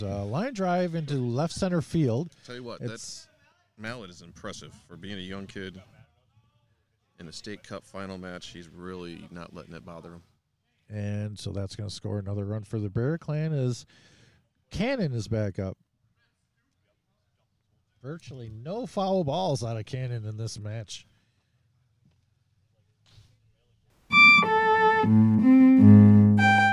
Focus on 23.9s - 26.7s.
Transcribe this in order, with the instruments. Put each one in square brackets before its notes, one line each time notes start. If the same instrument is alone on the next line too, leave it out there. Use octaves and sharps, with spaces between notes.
[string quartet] D6
A4
A2
C4
G#2
G5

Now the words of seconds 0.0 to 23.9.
a line drive into left center field. Tell you what, It's that Mallet is impressive for being a young kid in a state cup final match. He's really not letting it bother him. And so that's going to score another run for the Bear Clan as Cannon is back up. Virtually no foul balls out of Cannon in this match.